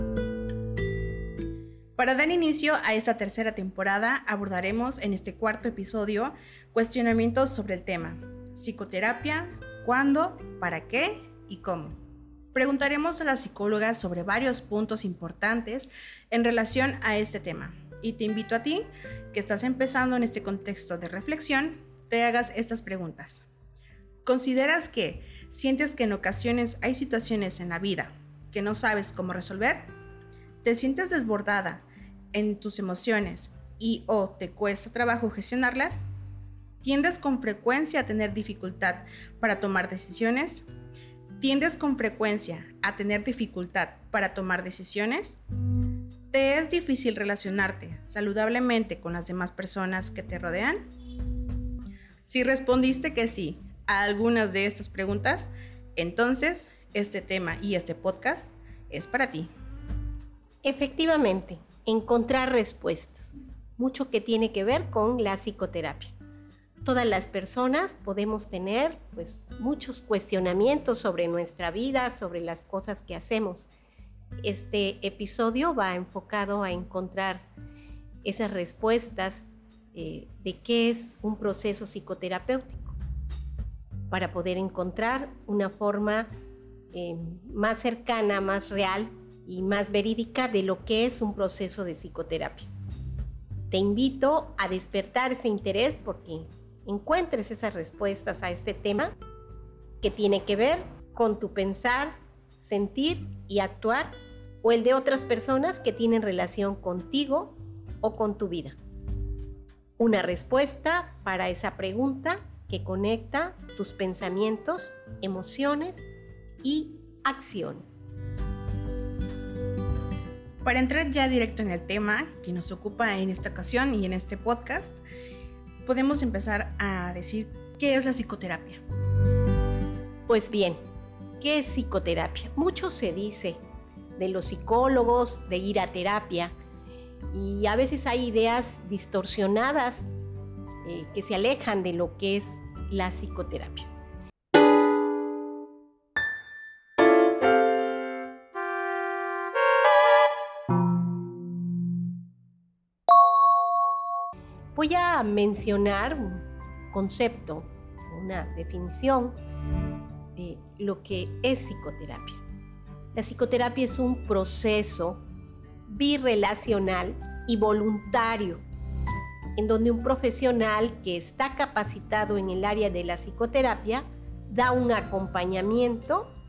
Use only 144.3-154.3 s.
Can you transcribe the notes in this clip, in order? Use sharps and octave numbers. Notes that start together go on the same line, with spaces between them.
D4 G#4 B4
A6
C#4 E4 F4 A4 D5
C4 G4 A4 F5
F4 G4
A#4 C5 C#5
D5 G#5 B5
A#4 A5
B2 F3
F5 C#6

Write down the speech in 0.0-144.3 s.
Para dar inicio a esta tercera temporada, abordaremos en este cuarto episodio cuestionamientos sobre el tema psicoterapia, cuándo, para qué y cómo. Preguntaremos a la psicóloga sobre varios puntos importantes en relación a este tema y te invito a ti, que estás empezando en este contexto de reflexión, te hagas estas preguntas. ¿Consideras que sientes que en ocasiones hay situaciones en la vida que no sabes cómo resolver? ¿Te sientes desbordada en tus emociones y o te cuesta trabajo gestionarlas? ¿Tiendes con frecuencia a tener dificultad para tomar decisiones? ¿Tiendes con frecuencia a tener dificultad para tomar decisiones? ¿Te es difícil relacionarte saludablemente con las demás personas que te rodean? Si respondiste que sí a algunas de estas preguntas, entonces este tema y este podcast es para ti. Efectivamente, encontrar respuestas, mucho que tiene que ver con la psicoterapia. Todas las personas podemos tener pues muchos cuestionamientos sobre nuestra vida, sobre las cosas que hacemos. Este episodio va enfocado a encontrar esas respuestas eh, de qué es un proceso psicoterapéutico para poder encontrar una forma eh, más cercana, más real y más verídica de lo que es un proceso de psicoterapia. Te invito a despertar ese interés porque encuentres esas respuestas a este tema que tiene que ver con tu pensar, sentir y actuar o el de otras personas que tienen relación contigo o con tu vida. Una respuesta para esa pregunta que conecta tus pensamientos, emociones y acciones. Para entrar ya directo en el tema que nos ocupa en esta ocasión y en este podcast, podemos empezar a decir qué es la psicoterapia. Pues bien, ¿qué es psicoterapia? Mucho se dice de los psicólogos, de ir a terapia, y a veces hay ideas distorsionadas eh, que se alejan de lo que es la psicoterapia.